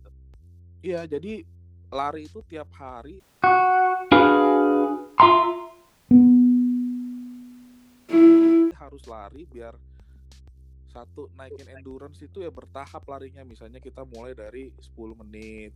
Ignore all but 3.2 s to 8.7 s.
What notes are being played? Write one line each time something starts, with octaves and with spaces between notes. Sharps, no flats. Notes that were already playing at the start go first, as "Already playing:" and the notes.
F#4
D4 F#4 G#4 B4 F5
F4 E5 A#5 C6
B3
E4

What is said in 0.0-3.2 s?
tuh? Iya, jadi lari itu tiap hari